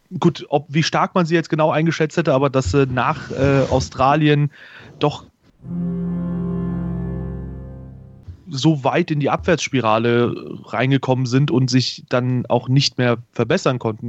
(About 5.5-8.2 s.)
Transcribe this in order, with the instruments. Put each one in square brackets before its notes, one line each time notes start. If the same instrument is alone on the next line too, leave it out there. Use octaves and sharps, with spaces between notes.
[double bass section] C2 G2 C3 F3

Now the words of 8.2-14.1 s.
so weit in die Abwärtsspirale reingekommen sind und sich dann auch nicht mehr verbessern konnten,